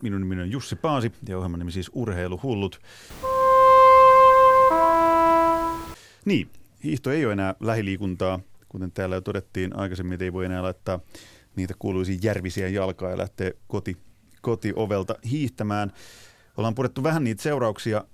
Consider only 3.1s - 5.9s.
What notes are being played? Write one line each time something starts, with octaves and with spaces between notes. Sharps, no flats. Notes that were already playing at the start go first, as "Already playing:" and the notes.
C5
E4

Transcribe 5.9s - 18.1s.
Niin, hiihto ei ole enää lähiliikuntaa, kuten täällä jo todettiin aikaisemmin, että ei voi enää laittaa niitä kuuluisia järvisiä jalkaa ja lähteä koti kotiovelta hiihtämään. Ollaan purettu vähän niitä seurauksia.